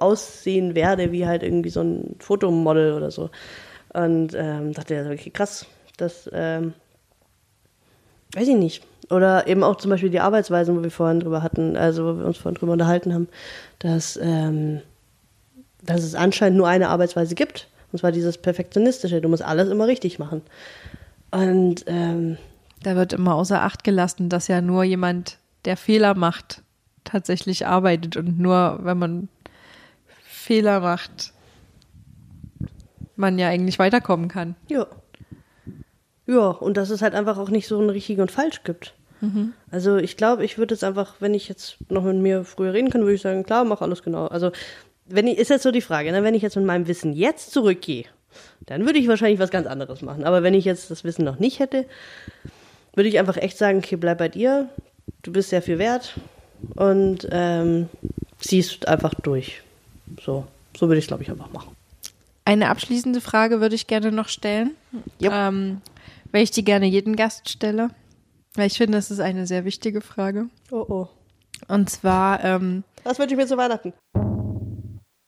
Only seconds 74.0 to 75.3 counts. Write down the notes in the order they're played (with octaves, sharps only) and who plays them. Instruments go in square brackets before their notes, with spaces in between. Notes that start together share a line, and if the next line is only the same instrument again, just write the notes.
[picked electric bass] B1 F#2 A2 G#3